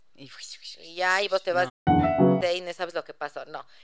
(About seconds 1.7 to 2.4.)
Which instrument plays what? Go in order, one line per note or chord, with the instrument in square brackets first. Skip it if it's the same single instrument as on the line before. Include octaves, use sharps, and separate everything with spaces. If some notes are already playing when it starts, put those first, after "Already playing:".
[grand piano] F#1 E2 D3 [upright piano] F#5
[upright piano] E5
[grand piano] C#3 F#3 B3